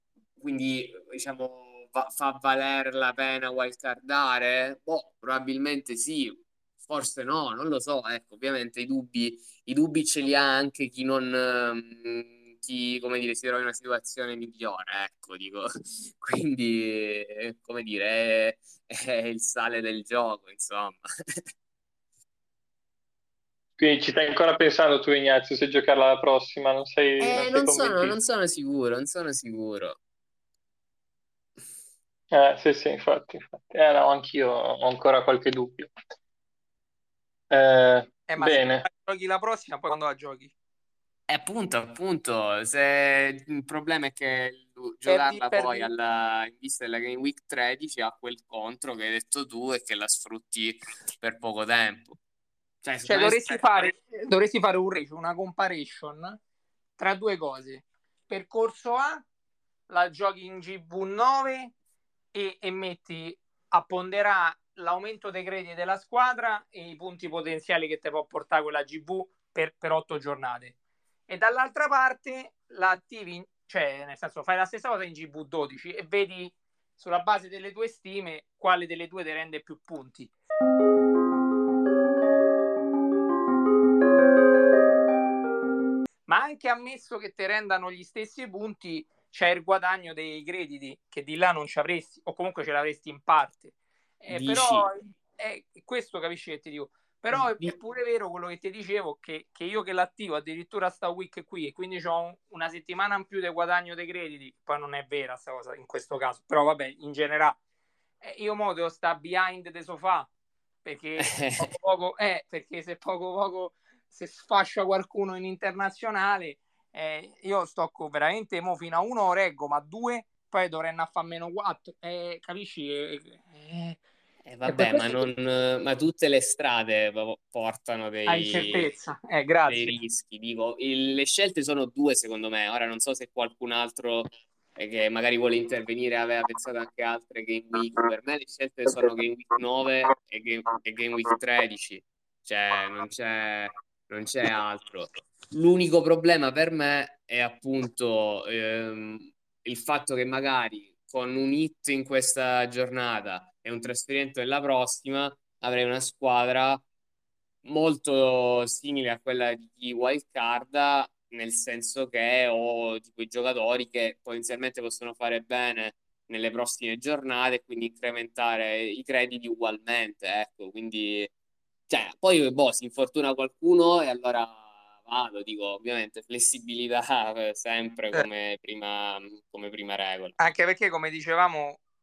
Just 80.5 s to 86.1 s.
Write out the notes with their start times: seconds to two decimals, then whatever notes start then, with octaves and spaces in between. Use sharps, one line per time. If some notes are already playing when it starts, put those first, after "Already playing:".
Already playing: D#5
80.61 C4
80.80 G#4
80.97 C4
81.15 F4
81.32 C4
81.51 G#4
81.68 C4
81.86 G4 C#5
82.05 C#4
82.17 C#5
82.22 C#4 D#5
82.40 G4
82.58 G4
82.76 C#4
82.93 C#4
83.12 G4
83.29 F4
83.48 C4
83.66 G#4
83.83 C4
84.01 F4 C#5
84.19 C4 C5
84.37 G#4 C5
84.54 C4 C#5
84.72 G4 D#5
84.90 C4
85.08 C4 G5
85.26 G4
85.44 G4 A#4
85.62 C4
85.79 C4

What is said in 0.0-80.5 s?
quindi diciamo va, fa valere la pena wildcardare? Boh, probabilmente sì forse no, non lo so. Ecco, ovviamente i dubbi, i dubbi ce li ha anche chi non. Chi, come dire, si trova in una situazione migliore, ecco, dico. Quindi, come dire, è, è il sale del gioco, insomma. Quindi ci stai ancora pensando tu, Ignazio, se giocarla la prossima? Non sei, eh, non, non, sono, non sono sicuro, non sono sicuro. Eh, sì, sì, infatti, infatti. Eh, no, anch'io ho ancora qualche dubbio. Eh, eh, ma bene. se giochi la prossima, poi quando la giochi? E appunto, appunto, se il problema è che giocarla perdi, poi perdi. Alla, in vista della Game Week 13 ha quel contro che hai detto tu e che la sfrutti per poco tempo. Cioè, cioè dovresti, fare, dovresti fare un ratio, una comparison tra due cose. Percorso A, la giochi in GV9 e, e metti a ponderare l'aumento dei crediti della squadra e i punti potenziali che ti può portare quella GV per, per otto giornate. E dall'altra parte la attivi, cioè nel senso fai la stessa cosa in GV12 e vedi sulla base delle tue stime quale delle due ti rende più punti.